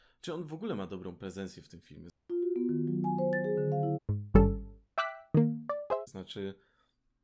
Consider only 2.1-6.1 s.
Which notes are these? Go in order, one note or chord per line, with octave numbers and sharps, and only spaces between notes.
F4
F#4
B3
D#3
F#3
G#5
C5
A6
G#4
D3
F5
E4
G#2
G#1 G2 G3 C#4 A4
E5 G5 D6 E6 F#6 B6
D#3 A#3
D5
G#4 C5 E5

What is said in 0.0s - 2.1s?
Czy on w ogóle ma dobrą prezencję w tym filmie?